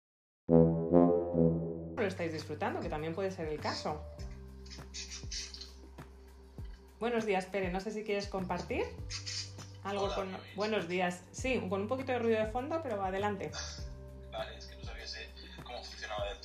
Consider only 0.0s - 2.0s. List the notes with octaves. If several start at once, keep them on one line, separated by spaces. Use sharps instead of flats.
E2
F2
E2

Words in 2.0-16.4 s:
lo estáis disfrutando? Que también puede ser el caso. Buenos días, Pere. No sé si quieres compartir algo con. Buenos días. Sí, con un poquito de ruido de fondo, pero adelante. Vale,